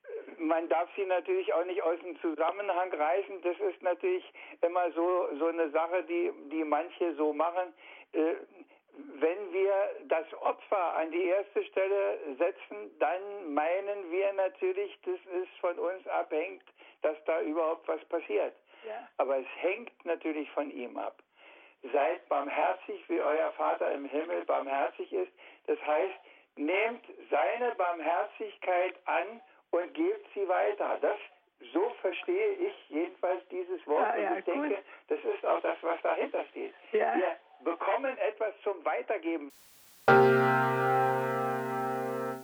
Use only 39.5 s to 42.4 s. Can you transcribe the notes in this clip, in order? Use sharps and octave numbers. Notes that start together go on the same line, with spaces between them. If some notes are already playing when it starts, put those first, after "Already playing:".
C3 A#3 G4 F6